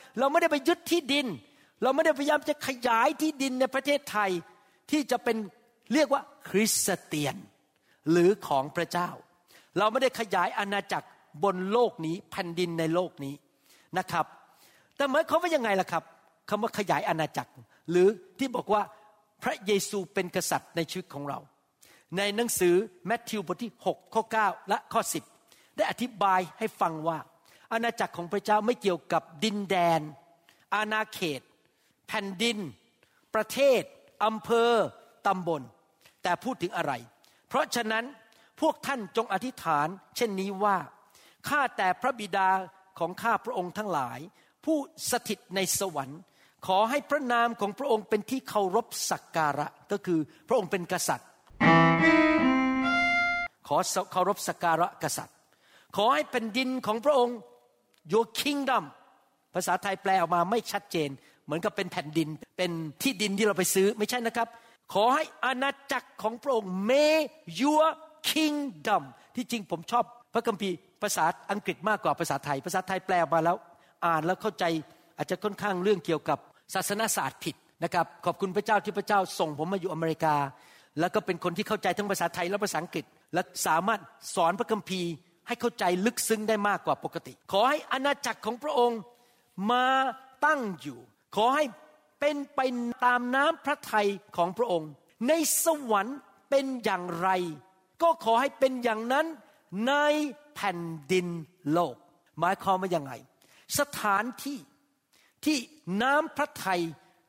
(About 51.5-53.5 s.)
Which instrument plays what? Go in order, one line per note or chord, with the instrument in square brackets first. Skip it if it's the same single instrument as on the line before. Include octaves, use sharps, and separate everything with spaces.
[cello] E3 C4
D#4 E4
C4
F5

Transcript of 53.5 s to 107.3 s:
ขอเคารพสักการะกษัตริย์ขอให้แผ่นดินของพระองค์ your kingdom ภาษาไทยแปลออกมาไม่ชัดเจนเหมือนกับเป็นแผ่นดินเป็นที่ดินที่เราไปซื้อไม่ใช่นะครับ ขอให้อาณาจักรของพระองค์ may your kingdom ที่จริงผมชอบพระคัมภีร์ภาษาอังกฤษมากกว่าภาษาไทย ภาษาไทยแปลมาแล้วอ่านแล้วเข้าใจอาจจะค่อนข้างเรื่องเกี่ยวกับศาสนาศาสตร์ผิดนะครับขอบคุณพระเจ้าที่พระเจ้าส่งผมมาอยู่อเมริกาแล้วก็เป็นคนที่เข้าใจทั้งภาษาไทยและภาษาอังกฤษและสามารถสอนพระคัมภีร์ให้เข้าใจลึกซึ้งได้มากกว่าปกติ ขอให้อาณาจักรของพระองค์มาตั้งอยู่ขอให้เป็นไปตามน้ำพระทัยของพระองค์ในสวรรค์เป็นอย่างไรก็ขอให้เป็นอย่างนั้นในแผ่นดินโลกหมายความว่ายังไงสถานที่ที่น้ำพระทัย